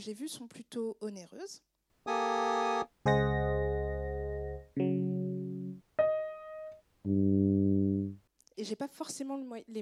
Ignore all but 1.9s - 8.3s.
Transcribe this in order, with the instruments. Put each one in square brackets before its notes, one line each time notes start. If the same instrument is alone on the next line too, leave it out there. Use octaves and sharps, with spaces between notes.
[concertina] A#3 G4 A4 G#5 D#6
[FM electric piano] C#2 G#4 C5 D#5 F#5 A#6
C#3 F#3
[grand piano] D#5
[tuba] G2